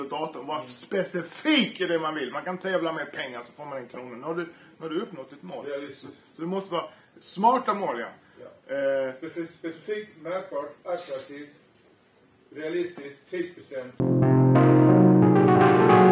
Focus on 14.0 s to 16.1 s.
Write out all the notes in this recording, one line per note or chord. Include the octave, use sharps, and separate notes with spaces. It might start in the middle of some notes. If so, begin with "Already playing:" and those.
Already playing: C3 F3 A3 D#4 F4
C3
A#3 D#4 F4
F#3
A#2 G#4
G4
F#4
A#2 F4 G4
A4
F#3 F#4 G#4